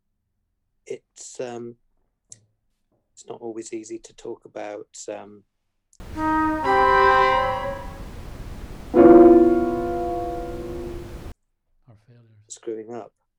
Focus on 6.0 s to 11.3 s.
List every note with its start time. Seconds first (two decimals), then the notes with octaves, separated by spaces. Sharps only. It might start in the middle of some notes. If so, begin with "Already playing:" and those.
6.14 D#4
6.64 C4 G4 B5
7.34 C#5
8.94 B3 E4 F4 C#5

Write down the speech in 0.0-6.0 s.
it's um, it's not always easy to talk about um,